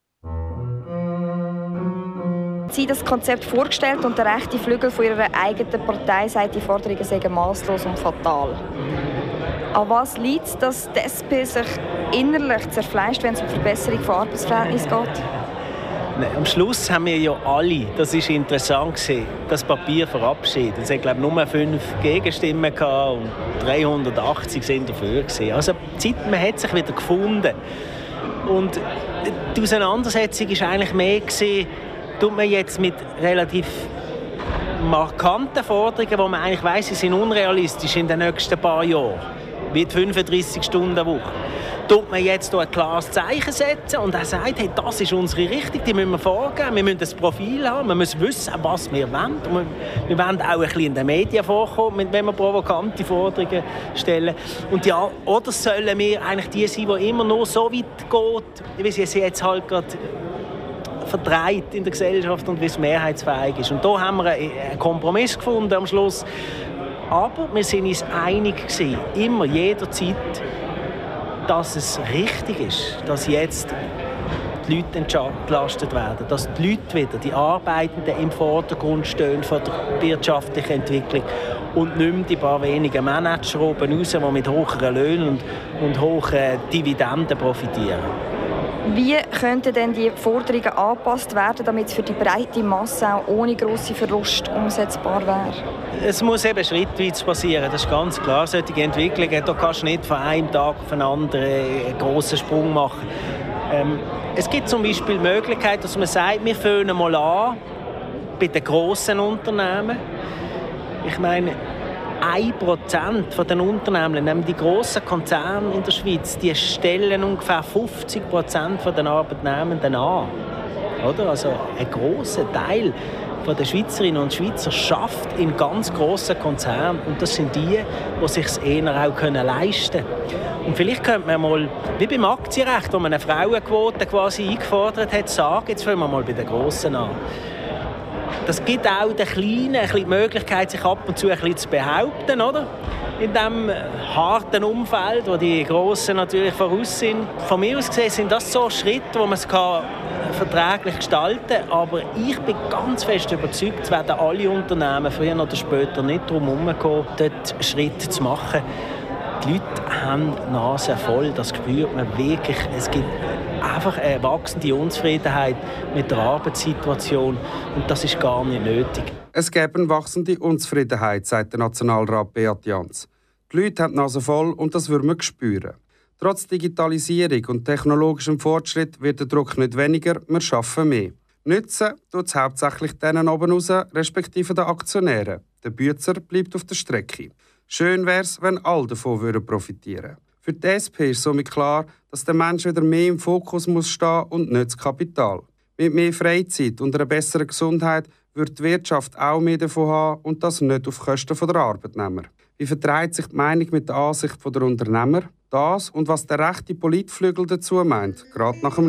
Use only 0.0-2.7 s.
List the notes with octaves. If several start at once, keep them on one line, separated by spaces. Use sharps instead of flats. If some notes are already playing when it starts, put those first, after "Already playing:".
E2
B2
F3
F#3
F3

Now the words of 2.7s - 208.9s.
Sie das Konzept vorgestellt und der rechte Flügel von Ihrer eigenen Partei sagt, die Forderungen seien maßlos und fatal. An was liegt es, dass die SP sich innerlich zerfleischt, wenn es um Verbesserung von Arbeitsverhältnissen geht? Am Schluss haben wir ja alle, das ist interessant gewesen, das Papier verabschiedet. Es glaube nur fünf Gegenstimmen gehabt und 380 sind dafür gewesen. Also die Zeit, man hat sich wieder gefunden. Und die Auseinandersetzung ist eigentlich mehr gewesen, tut man jetzt mit relativ markanten Forderungen, wo man eigentlich weiß, sie sind unrealistisch in den nächsten paar Jahren wie die 35-Stunden-Woche. Tut man jetzt ein klares Zeichen setzen und er sagt, hey, das ist unsere Richtung, die müssen wir vorgeben, wir müssen das Profil haben, wir müssen wissen, was wir wollen. Und wir wollen auch ein bisschen in den Medien vorkommen, wenn wir provokante Forderungen stellen. Und ja, oder sollen wir eigentlich die sein, die immer nur so weit geht, wie sie jetzt halt gerade verdreht in der Gesellschaft und wie es mehrheitsfähig ist. Und da haben wir einen Kompromiss gefunden am Schluss, aber wir sind uns einig gewesen, immer, jederzeit, dass es richtig ist, dass jetzt die Leute entlastet werden, dass die Leute wieder, die Arbeitenden im Vordergrund stehen von der wirtschaftlichen Entwicklung und nicht mehr die paar wenigen Manager oben raus, die mit hohen Löhnen und, und hohen Dividenden profitieren. Wie könnten denn die Forderungen angepasst werden, damit es für die breite Masse auch ohne grosse Verlust umsetzbar wäre? Es muss eben schrittweise passieren, das ist ganz klar. Solche Entwicklungen, da kannst du nicht von einem Tag auf den anderen einen grossen Sprung machen. Ähm, es gibt zum Beispiel die Möglichkeit, dass man sagt, wir fangen mal an bei den grossen Unternehmen. Ich meine, 1% von Unternehmen, nämlich die grossen Konzerne in der Schweiz, die stellen ungefähr 50% von den Arbeitnehmenden an. Oder? Also ein großer Teil den Schweizerinnen und Schweizer schafft in ganz grossen Konzernen und das sind die, die sich eher auch können leisten. Und vielleicht könnte man mal, wie beim Aktienrecht, wo man eine Frauenquote quasi eingefordert hat, sagen, jetzt fangen wir mal bei den Grossen an. Das gibt auch den Kleinen ein die Möglichkeit, sich ab und zu ein bisschen zu behaupten, oder? In diesem harten Umfeld, wo die Grossen natürlich voraus sind. Von mir aus gesehen sind das so Schritte, wo man es kann verträglich gestalten kann. Aber ich bin ganz fest überzeugt, es werden alle Unternehmen früher oder später nicht darum herumkommen, dort Schritte zu machen. Die Leute haben die Nase voll, das spürt man wirklich. Es gibt einfach eine wachsende Unzufriedenheit mit der Arbeitssituation und das ist gar nicht nötig. Es gibt eine wachsende Unzufriedenheit, sagt der Nationalrat Beat Jans. Die Leute haben die Nase voll und das würden wir spüren. Trotz Digitalisierung und technologischem Fortschritt wird der Druck nicht weniger, wir schaffen mehr. Nützen tut es hauptsächlich denen oben raus, respektive den Aktionären. Der Bützer bleibt auf der Strecke. Schön wäre es, wenn alle davon profitieren würden. Für die SP ist somit klar, dass der Mensch wieder mehr im Fokus muss stehen und nicht das Kapital. Mit mehr Freizeit und einer besseren Gesundheit wird die Wirtschaft auch mehr davon haben und das nicht auf Kosten der Arbeitnehmer. Wie vertreibt sich die Meinung mit der Ansicht der Unternehmer? Das und was der rechte Politflügel dazu meint, gerade nach dem